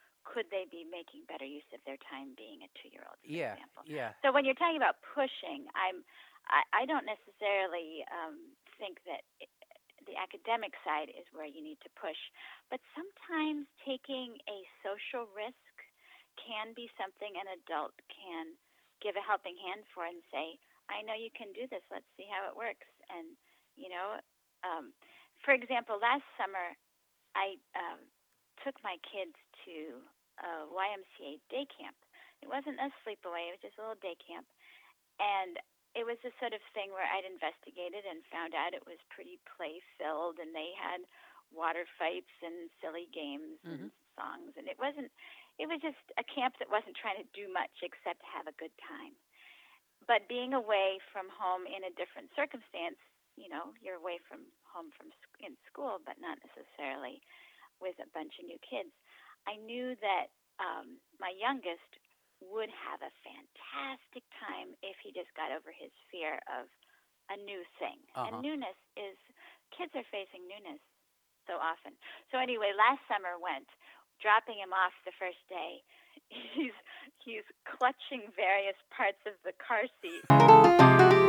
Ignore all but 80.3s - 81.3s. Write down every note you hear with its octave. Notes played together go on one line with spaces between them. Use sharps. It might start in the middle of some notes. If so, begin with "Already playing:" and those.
Already playing: C#3 E3 G#3
A#4
A4
F4
C3 F3 G#3 G4
F#4
G4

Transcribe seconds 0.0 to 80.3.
could they be making better use of their time being a two year old, for yeah, example? Yeah. So when you're talking about pushing, I'm I, I don't necessarily um, think that it, the academic side is where you need to push, but sometimes taking a social risk can be something an adult can give a helping hand for and say, I know you can do this. Let's see how it works. And, you know, um, for example, last summer I um, took my kids to a YMCA day camp. It wasn't a sleepaway; it was just a little day camp, and it was the sort of thing where I'd investigated and found out it was pretty play filled, and they had water fights and silly games mm-hmm. and songs, and it wasn't. It was just a camp that wasn't trying to do much except have a good time. But being away from home in a different circumstance, you know, you're away from home from in school, but not necessarily with a bunch of new kids. I knew that um, my youngest would have a fantastic time if he just got over his fear of a new thing. Uh-huh. And newness is kids are facing newness so often. So anyway, last summer went dropping him off the first day, he's he's clutching various parts of the car seat.